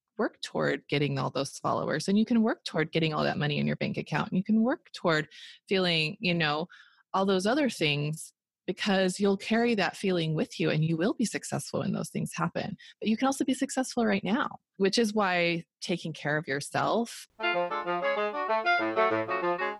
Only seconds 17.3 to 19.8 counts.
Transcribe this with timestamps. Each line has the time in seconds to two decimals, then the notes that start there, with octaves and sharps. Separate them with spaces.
17.39 A3 F4
17.54 F3
17.70 G#3 D4 F4 A4
17.85 F3
18.01 G#3 C#4 G#4 C#5
18.16 G#3
18.33 D4 F#4
18.48 A3
18.64 F4 B4 F5
18.79 A2
18.95 F#3 A3
19.10 A2
19.26 F3 A3 C#4 F#4
19.42 F3
19.58 G#3 C#4 F#4